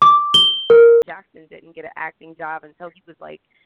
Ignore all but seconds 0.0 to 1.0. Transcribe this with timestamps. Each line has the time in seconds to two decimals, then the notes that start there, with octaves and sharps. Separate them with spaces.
0.02 D6
0.34 G7
0.70 A#4